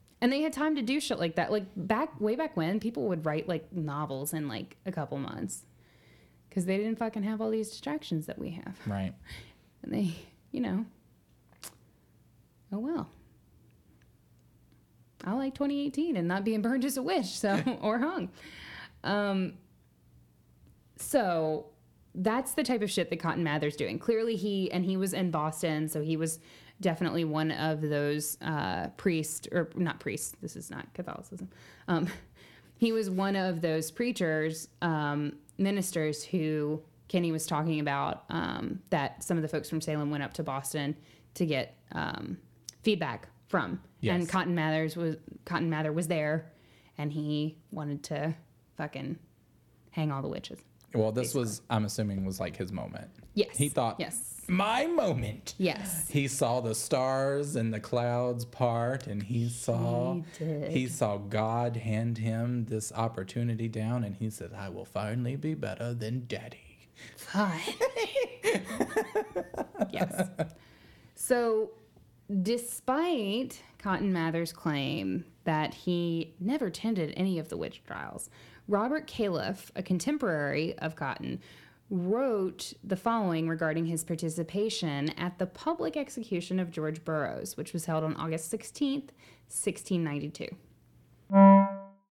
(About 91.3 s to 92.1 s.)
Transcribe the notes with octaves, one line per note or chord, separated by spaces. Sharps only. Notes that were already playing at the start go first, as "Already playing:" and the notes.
G3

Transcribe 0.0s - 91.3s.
And they had time to do shit like that. Like back way back when people would write like novels in like a couple months. Cuz they didn't fucking have all these distractions that we have. Right. And they, you know, oh well. I like 2018 and not being burned as a witch, so or hung. Um, so that's the type of shit that Cotton Mather's doing. Clearly, he and he was in Boston, so he was definitely one of those uh, priests or not priests. This is not Catholicism. Um, he was one of those preachers, um, ministers who Kenny was talking about. Um, that some of the folks from Salem went up to Boston to get um, feedback from, Yes. and Cotton Mathers was Cotton Mather was there, and he wanted to fucking hang all the witches. Well, this was I'm assuming was like his moment. Yes. He thought Yes. my moment. Yes. He saw the stars and the clouds part and he saw He he saw God hand him this opportunity down and he said I will finally be better than daddy. Fine. yes. So, despite Cotton Mather's claim that he never attended any of the witch trials, Robert Calef, a contemporary of Cotton, wrote the following regarding his participation at the public execution of George Burroughs, which was held on August 16th, 1692.